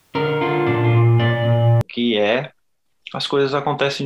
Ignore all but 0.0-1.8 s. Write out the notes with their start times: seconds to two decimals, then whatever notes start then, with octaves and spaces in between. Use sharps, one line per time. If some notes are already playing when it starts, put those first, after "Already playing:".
0.15 D3 A#4
0.41 D3 F4
0.66 A#2 D4
0.84 F4
0.93 A#2
1.19 A#2 D5
1.44 A#2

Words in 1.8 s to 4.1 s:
que é, as coisas acontecem